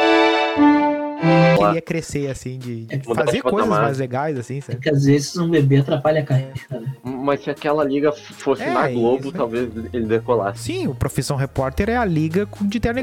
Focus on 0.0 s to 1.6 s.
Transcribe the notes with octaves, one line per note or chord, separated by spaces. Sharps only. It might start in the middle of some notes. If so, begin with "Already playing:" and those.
Already playing: E4 A4 D5 F#5 A5
D4
E3 E4 G4 C5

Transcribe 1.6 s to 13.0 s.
que ele ia crescer, assim, de, de Mudar fazer coisas mais legais, assim, sabe? Porque às vezes um bebê atrapalha a carreira, né? Mas se aquela liga fosse É, na Globo, isso, né? talvez ele decolasse. Sim, o Profissão Repórter é a liga de terno e É.